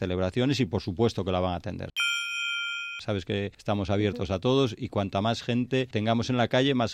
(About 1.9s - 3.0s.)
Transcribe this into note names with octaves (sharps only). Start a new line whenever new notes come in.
F6 D7 D#7 G7